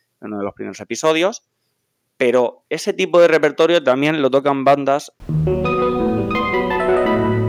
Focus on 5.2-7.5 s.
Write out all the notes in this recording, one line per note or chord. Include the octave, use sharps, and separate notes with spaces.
D#2
F#3
B3 D#6
B3
A2
G3
D#6
B3 C6
F#3 B5
B3 A5
E5
F#3 F#5
D#5
A2 B5
A2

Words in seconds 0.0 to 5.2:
en uno de los primeros episodios. Pero ese tipo de repertorio también lo tocan bandas...